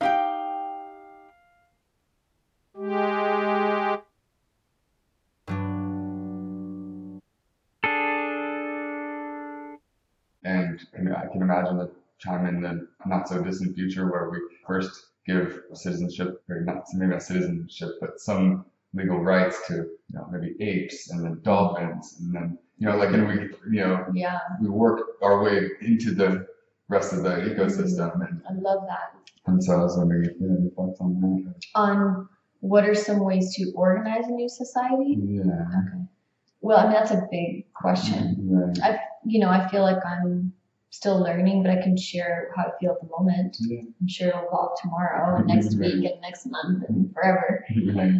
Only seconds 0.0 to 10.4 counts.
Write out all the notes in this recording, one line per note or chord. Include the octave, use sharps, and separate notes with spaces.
D#4 G4 F5 G5
G#3 G4
G2 F#3 D4
D4 G#4 A4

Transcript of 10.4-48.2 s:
And I can imagine the time in the not so distant future where we first give citizenship, or not maybe not citizenship, but some legal rights to you know maybe apes and then dolphins and then you know like and we you know yeah we work our way into the rest of the ecosystem and I love that. And so I was wondering if you had any thoughts on that. On what are some ways to organize a new society? Yeah. Okay. Well, I mean that's a big question. Right. I you know I feel like I'm still learning, but I can share how I feel at the moment. Yeah. I'm sure it'll evolve tomorrow, and next week, and next month, and forever. Right.